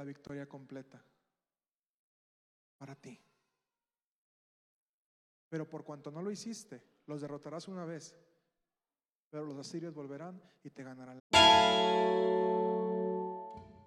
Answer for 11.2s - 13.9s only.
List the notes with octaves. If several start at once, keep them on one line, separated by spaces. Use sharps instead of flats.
F#3 A3 E4 F5 G#5 A5